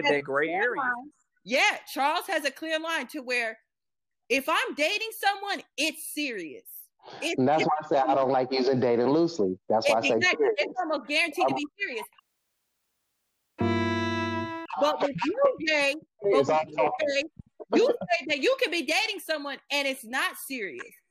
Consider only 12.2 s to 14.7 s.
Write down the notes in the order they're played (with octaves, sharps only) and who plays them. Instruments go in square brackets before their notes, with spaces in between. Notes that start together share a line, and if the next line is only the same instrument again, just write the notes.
[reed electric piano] G2 A#3 F4 [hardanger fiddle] E4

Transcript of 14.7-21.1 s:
But with you, Jay, but with you, Jay, you say that you can be dating someone and it's not serious.